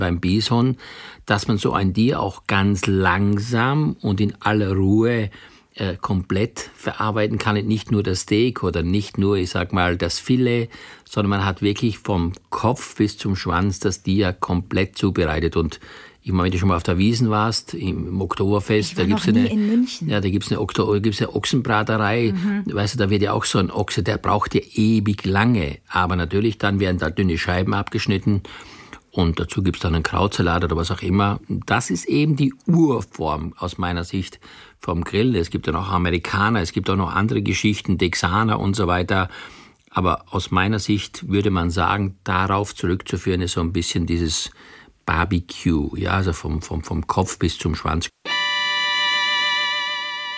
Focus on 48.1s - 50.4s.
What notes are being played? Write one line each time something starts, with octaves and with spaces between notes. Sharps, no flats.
D5 B5